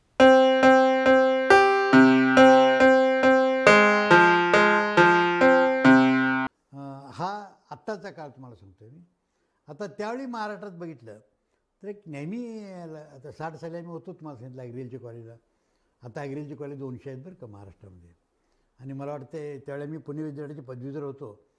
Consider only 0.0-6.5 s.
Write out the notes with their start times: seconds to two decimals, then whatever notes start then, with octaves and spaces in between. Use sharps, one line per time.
0.20 C4
0.63 C4
1.06 C4
1.50 G4
1.93 C3
2.37 C4
2.80 C4
3.23 C4
3.67 G#3
4.11 F3
4.54 G#3
4.97 F3
5.41 C4
5.85 C3